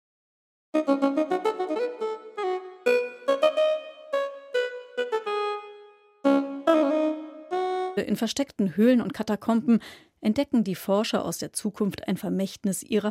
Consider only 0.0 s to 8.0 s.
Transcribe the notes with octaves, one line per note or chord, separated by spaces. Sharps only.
D#4
C#4
C#4
D#4
F#4
A4
F#4
D#4
A4
B4
A4
G#4
F#4
B4
C#5
D#5
D#5
C#5
B4
B4
A4
G#4
C#4
E4
D#4
C#4
D#4
F#4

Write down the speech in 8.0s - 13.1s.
in versteckten Höhlen und Katakomben, entdecken die Forscher aus der Zukunft ein Vermächtnis ihrer